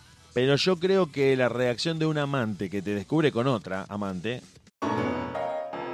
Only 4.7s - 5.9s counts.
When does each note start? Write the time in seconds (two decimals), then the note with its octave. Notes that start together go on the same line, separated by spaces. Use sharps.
4.82 G#2 B2 A3 D4 A#4 C#6
4.96 F1 B3 C#4
5.34 A#4 C#5 D#5 F5 G5
5.73 F1 F2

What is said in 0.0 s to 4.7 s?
Pero yo creo que la reacción de un amante que te descubre con otra amante